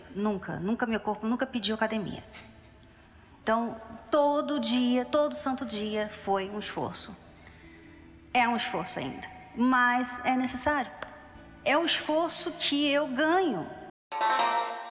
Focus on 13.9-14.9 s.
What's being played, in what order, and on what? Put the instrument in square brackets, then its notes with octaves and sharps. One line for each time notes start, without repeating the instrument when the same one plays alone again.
[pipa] D3
A3
C4
A#3